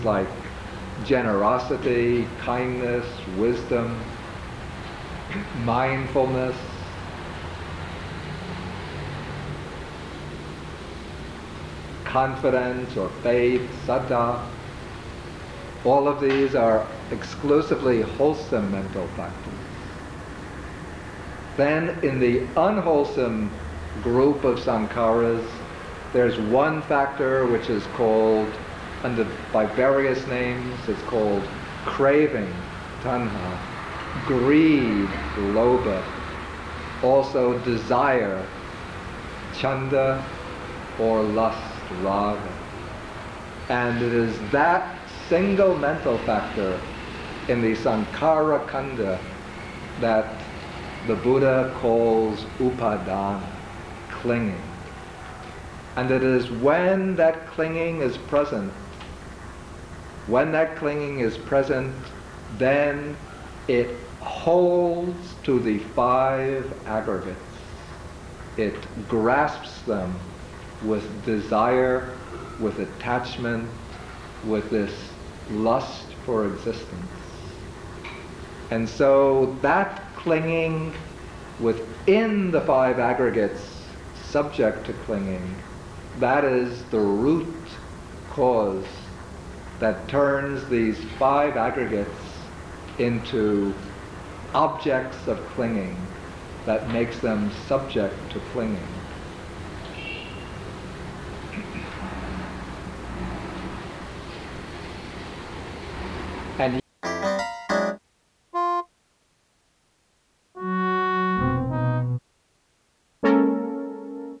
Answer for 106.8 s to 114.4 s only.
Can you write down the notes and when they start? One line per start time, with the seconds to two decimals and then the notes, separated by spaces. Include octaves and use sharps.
107.03 F2 E4 G4
107.23 G3 B3 C4
107.39 F5 A#5 B5
107.69 F#3 G#3 C4 D4 E4
108.54 F4
110.57 F#3 F#4
111.38 F1 B2 C4
111.71 B2 D#4
113.23 G#3 A#3 C#4 A4 A#4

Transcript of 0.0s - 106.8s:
like generosity, kindness, wisdom, mindfulness, confidence or faith, saddha. All of these are exclusively wholesome mental factors. Then in the unwholesome group of sankharas, there's one factor which is called, under, by various names, it's called craving, tanha, greed, lobha, also desire, chanda, or lust, raga. And it is that single mental factor in the sankhara khandha that the Buddha calls upadana clinging. And it is when that clinging is present When that clinging is present, then it holds to the five aggregates. It grasps them with desire, with attachment, with this lust for existence. And so that clinging within the five aggregates subject to clinging, that is the root cause that turns these five aggregates into objects of clinging that makes them subject to clinging. And